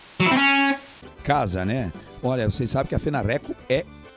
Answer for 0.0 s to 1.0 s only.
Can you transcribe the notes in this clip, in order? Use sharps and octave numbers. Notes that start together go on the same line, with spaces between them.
F#3
E4
C4
C#4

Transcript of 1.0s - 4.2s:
casa, né? Olha, vocês sabem que a Fenarreco é